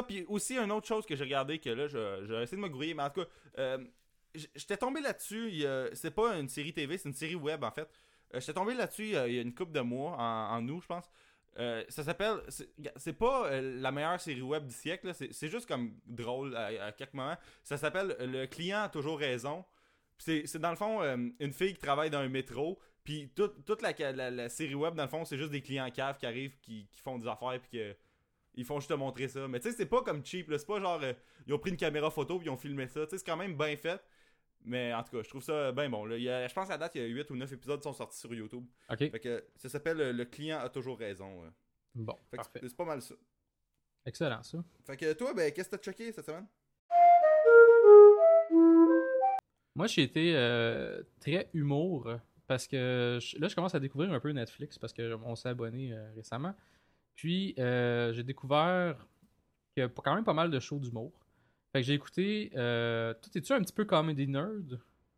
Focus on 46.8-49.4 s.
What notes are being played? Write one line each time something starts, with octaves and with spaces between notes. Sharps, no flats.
F5
D#5
A#4
A#4
G#4
E5
E4
C5
G5